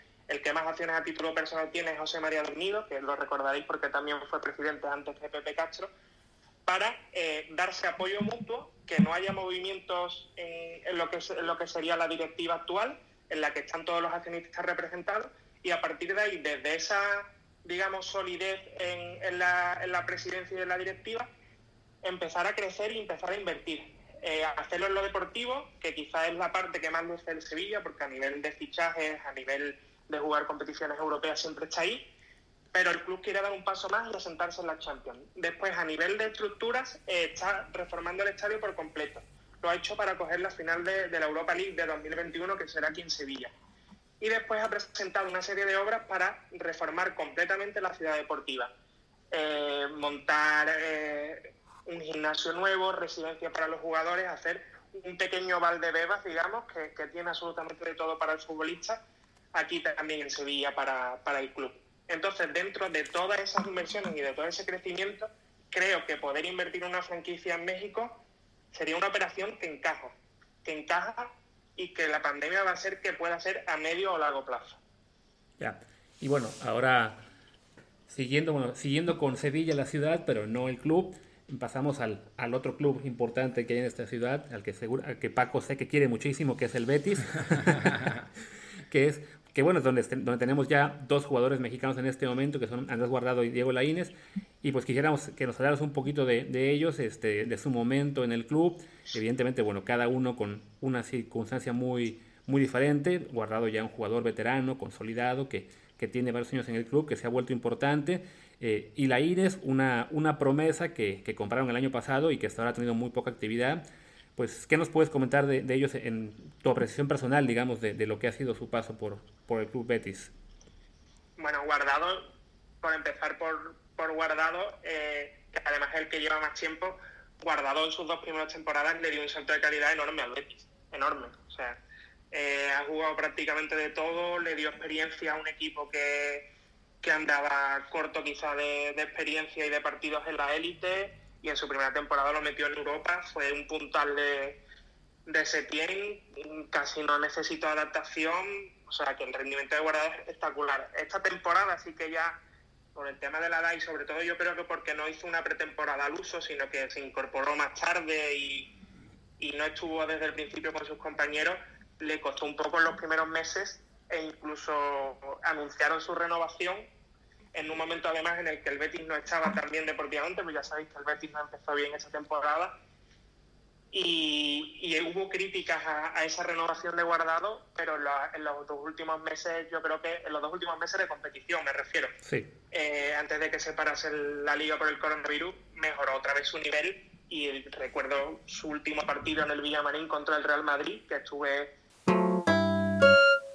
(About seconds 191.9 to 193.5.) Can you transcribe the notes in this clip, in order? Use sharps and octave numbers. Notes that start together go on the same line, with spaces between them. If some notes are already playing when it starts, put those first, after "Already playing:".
F3 F#3 A3
G2 E4
C#5 F6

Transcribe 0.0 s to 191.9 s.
el que más acciones a título personal tiene es José María del Nido, que lo recordaréis porque también fue presidente antes de Pepe Castro, para eh, darse apoyo mutuo, que no haya movimientos en, lo que, lo que sería la directiva actual, en la que están todos los accionistas representados, y a partir de ahí, desde esa, digamos, solidez en, en, la, en la presidencia y en la directiva, empezar a crecer y empezar a invertir. Eh, hacerlo en lo deportivo, que quizás es la parte que más luce el Sevilla, porque a nivel de fichajes, a nivel de jugar competiciones europeas siempre está ahí, pero el club quiere dar un paso más y asentarse en la Champions. Después, a nivel de estructuras, eh, está reformando el estadio por completo. Lo ha hecho para coger la final de, la Europa League de 2021, que será aquí en Sevilla. Y después ha presentado una serie de obras para reformar completamente la ciudad deportiva. Eh, montar un gimnasio nuevo, residencia para los jugadores, hacer un pequeño Valdebebas, digamos, que, tiene absolutamente de todo para el futbolista, aquí también en Sevilla para, el club. Entonces, dentro de todas esas inversiones y de todo ese crecimiento, creo que poder invertir en una franquicia en México sería una operación que encaja, que encaja y que la pandemia va a ser que pueda ser a medio o largo plazo. Ya, y bueno, ahora siguiendo, bueno, siguiendo con Sevilla la ciudad, pero no el club, pasamos al, al, otro club importante que hay en esta ciudad, al que, seguro, que Paco sé que quiere muchísimo, que es el Betis, que es que bueno, donde, donde tenemos ya dos jugadores mexicanos en este momento, que son Andrés Guardado y Diego Laínez, y pues quisiéramos que nos hablaras un poquito de, de, ellos, este, de su momento en el club, evidentemente, bueno, cada uno con una circunstancia muy, muy diferente, Guardado ya un jugador veterano, consolidado, que, que tiene varios años en el club, que se ha vuelto importante, eh, y la IRES, una, una promesa que, que, compraron el año pasado y que hasta ahora ha tenido muy poca actividad. Pues, ¿qué nos puedes comentar de, ellos en tu apreciación personal, digamos, de, lo que ha sido su paso por, por el Club Betis? Bueno, Guardado, por empezar por, por Guardado, eh, que además es el que lleva más tiempo, Guardado en sus dos primeras temporadas le dio un salto de calidad enorme al Betis, enorme. O sea, eh, ha jugado prácticamente de todo, le dio experiencia a un equipo que, que andaba corto quizá de, experiencia y de partidos en la élite y en su primera temporada lo metió en Europa, fue un puntal de, de Setién, casi no necesitó adaptación, o sea que el rendimiento de Guardado es espectacular. Esta temporada sí que ya, por el tema de la y sobre todo yo creo que porque no hizo una pretemporada al uso, sino que se incorporó más tarde y, y no estuvo desde el principio con sus compañeros, le costó un poco en los primeros meses e incluso anunciaron su renovación en un momento además en el que el Betis no estaba tan bien deportivamente, pues ya sabéis que el Betis no empezó bien esa temporada. Y, hubo críticas a, esa renovación de guardado, pero en, los dos últimos meses, yo creo que en los dos últimos meses de competición, me refiero, sí. Eh, antes de que se parase la liga por el coronavirus, mejoró otra vez su nivel. Y recuerdo su último partido en el Villamarín contra el Real Madrid, que estuve,